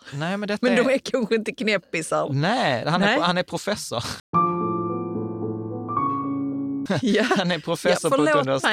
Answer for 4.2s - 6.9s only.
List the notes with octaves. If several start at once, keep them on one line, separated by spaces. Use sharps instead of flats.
F3 D6
A2
B3
A2
A2
B3
D6
C#3 C#6
C#4
C#4